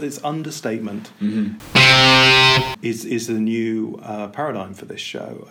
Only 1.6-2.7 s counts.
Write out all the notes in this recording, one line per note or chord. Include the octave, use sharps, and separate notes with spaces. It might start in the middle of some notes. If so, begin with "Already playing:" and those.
C3